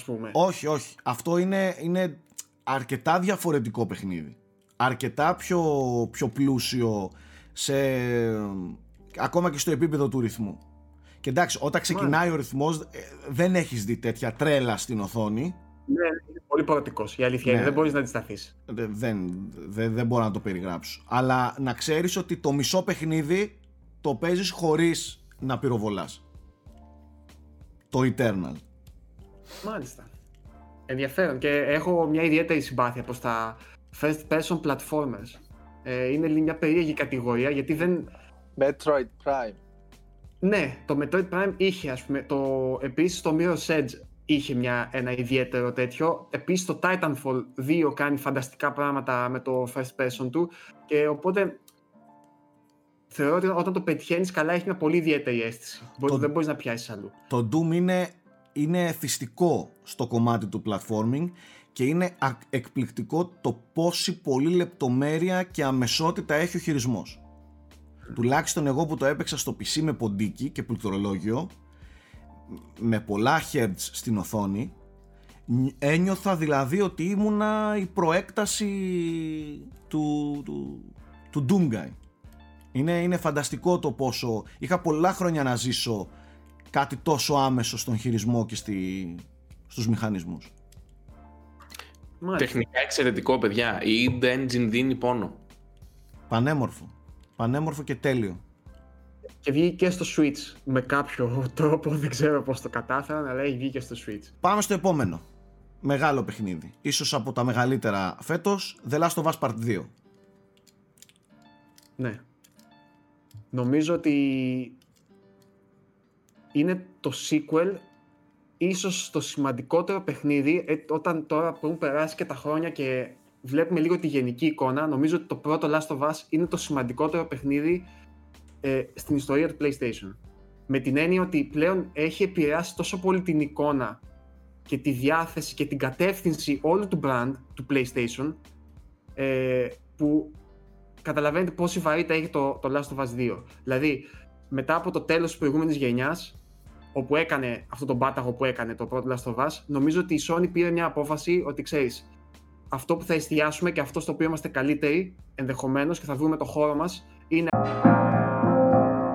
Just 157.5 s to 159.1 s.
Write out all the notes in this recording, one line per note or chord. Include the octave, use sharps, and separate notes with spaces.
A#1
A#2 F3 C4
A#1
A#2 F3 C4
A#1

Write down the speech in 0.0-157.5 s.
πούμε. Όχι, όχι. Αυτό είναι, είναι αρκετά διαφορετικό παιχνίδι. Αρκετά πιο, πιο πλούσιο σε, ακόμα και στο επίπεδο του ρυθμού. Και εντάξει, όταν ξεκινάει ο ρυθμός, ε, δεν έχεις δει τέτοια τρέλα στην οθόνη. Ναι, είναι πολύ προωτικό. Η αλήθεια είναι. Ναι. Δεν μπορείς να αντισταθείς. Δεν, δεν, δεν μπορώ να το περιγράψω. Αλλά να ξέρεις ότι το μισό παιχνίδι το παίζεις χωρίς να πυροβολάς. Το Eternal. Μάλιστα. Ενδιαφέρον. Και έχω μια ιδιαίτερη συμπάθεια προς τα first person platformers. Ε, είναι μια περίεργη κατηγορία γιατί δεν. Metroid Prime. Ναι, το Metroid Prime είχε, ας πούμε, το, επίσης το Mirror's Edge είχε μια, ένα ιδιαίτερο τέτοιο. Επίσης το Titanfall 2 κάνει φανταστικά πράγματα με το first person του και οπότε θεωρώ ότι όταν το πετυχαίνεις καλά έχει μια πολύ ιδιαίτερη αίσθηση. Το, δεν μπορείς να πιάσεις αλλού. Το Doom είναι, είναι εθιστικό στο κομμάτι του platforming και είναι εκπληκτικό το πόση πολύ λεπτομέρεια και αμεσότητα έχει ο χειρισμός τουλάχιστον εγώ που το έπαιξα στο PC με ποντίκι και πληκτρολόγιο με πολλά hertz στην οθόνη ένιωθα δηλαδή ότι ήμουνα η προέκταση του, του, του Doom Είναι, είναι φανταστικό το πόσο είχα πολλά χρόνια να ζήσω κάτι τόσο άμεσο στον χειρισμό και στη, στους μηχανισμούς. Τεχνικά εξαιρετικό παιδιά. Η id Engine δίνει πόνο. Πανέμορφο. Πανέμορφο και τέλειο. Και βγήκε και στο Switch με κάποιο τρόπο, δεν ξέρω πώς το κατάφεραν, αλλά έχει βγει και στο Switch. Πάμε στο επόμενο. Μεγάλο παιχνίδι. Ίσως από τα μεγαλύτερα φέτος, The Last of Us Part 2. Ναι. Νομίζω ότι είναι το sequel ίσως το σημαντικότερο παιχνίδι ε, όταν τώρα που έχουν περάσει και τα χρόνια και βλέπουμε λίγο τη γενική εικόνα, νομίζω ότι το πρώτο Last of Us είναι το σημαντικότερο παιχνίδι ε, στην ιστορία του PlayStation. Με την έννοια ότι πλέον έχει επηρεάσει τόσο πολύ την εικόνα και τη διάθεση και την κατεύθυνση όλου του brand του PlayStation ε, που καταλαβαίνετε πόση βαρύτητα έχει το, το Last of Us 2. Δηλαδή, μετά από το τέλος της προηγούμενης γενιάς, όπου έκανε αυτό το μπάταγο που έκανε το πρώτο Last of Us, νομίζω ότι η Sony πήρε μια απόφαση ότι ξέρεις, αυτό που θα εστιάσουμε και αυτό στο οποίο είμαστε καλύτεροι ενδεχομένως και θα βρούμε το χώρο μας είναι